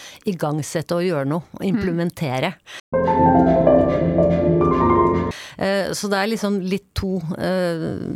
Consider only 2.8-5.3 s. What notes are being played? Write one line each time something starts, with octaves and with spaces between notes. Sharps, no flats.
F1 C5
A5
F2 C3 E3
G5
C2 F5
E5
C3 E3 C5
D5
G1 C5
F2 E3
F1 D5
E2 D3 F3
C2 D6
C6
A#2 F3 A#5
C6
F1